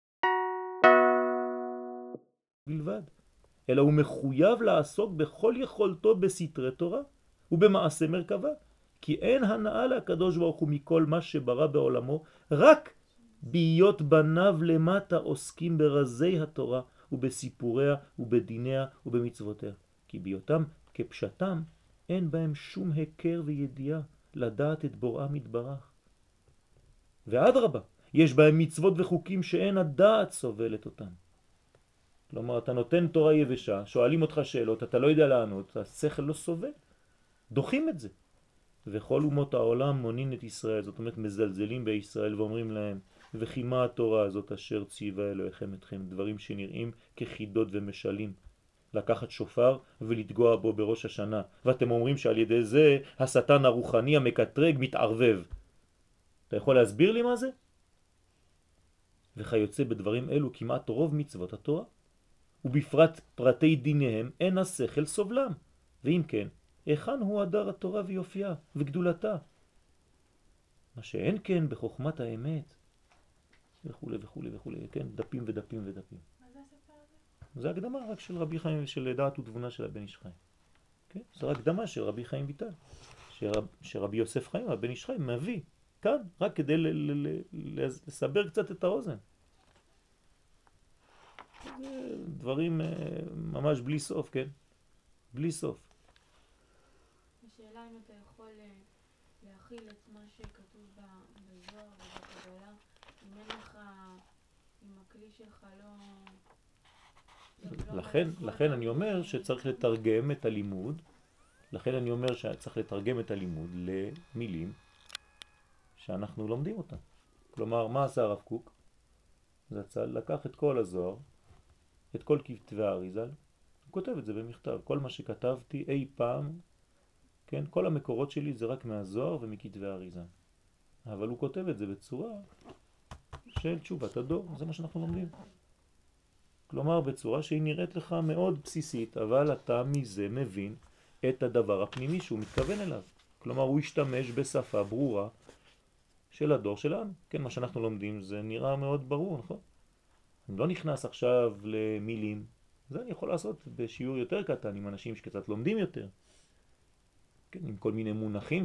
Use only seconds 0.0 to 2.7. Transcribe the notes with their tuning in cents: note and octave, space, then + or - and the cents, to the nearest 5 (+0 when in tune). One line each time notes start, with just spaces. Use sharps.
F#4 +0 A#5 +35
B3 -15 F#4 -20 E5 -45